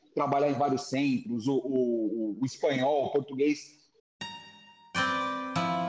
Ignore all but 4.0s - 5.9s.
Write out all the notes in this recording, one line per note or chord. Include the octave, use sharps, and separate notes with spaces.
A#5
C4 B4 D5 G5
F3 E4